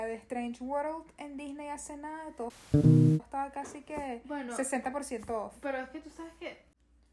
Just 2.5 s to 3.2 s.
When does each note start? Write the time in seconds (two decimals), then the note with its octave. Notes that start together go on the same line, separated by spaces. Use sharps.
2.74 D3
2.84 B2 D#3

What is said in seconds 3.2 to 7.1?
estaba casi que Bueno. 60% off. Pero es que tú sabes que